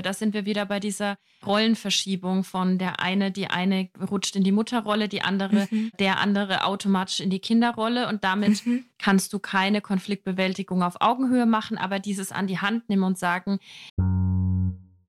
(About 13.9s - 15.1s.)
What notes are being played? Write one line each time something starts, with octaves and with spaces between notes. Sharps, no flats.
F#2